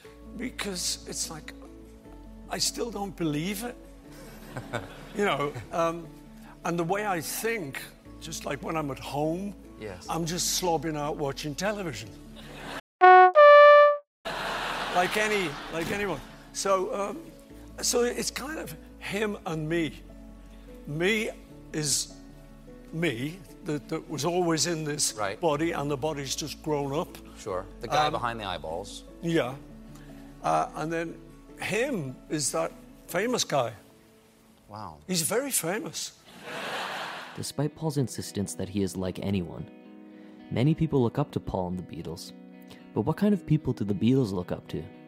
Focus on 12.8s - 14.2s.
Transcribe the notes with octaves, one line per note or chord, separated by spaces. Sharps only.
F#4
D5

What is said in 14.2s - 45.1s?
like any, like anyone. So, um, so it's kind of him and me. Me is me that, that was always in this Right. body, and the body's just grown up. Sure. The guy Um, behind the eyeballs. Yeah. Uh, and then him is that famous guy. Wow. He's very famous. Despite Paul's insistence that he is like anyone, many people look up to Paul and the Beatles. But what kind of people did the Beatles look up to?